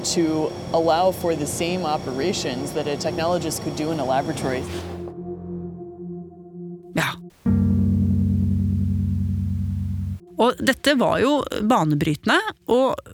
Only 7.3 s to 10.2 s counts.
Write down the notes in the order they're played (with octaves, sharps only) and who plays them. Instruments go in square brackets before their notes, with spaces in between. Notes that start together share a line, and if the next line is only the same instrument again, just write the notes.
[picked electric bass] C#2 F#2 G3 A#3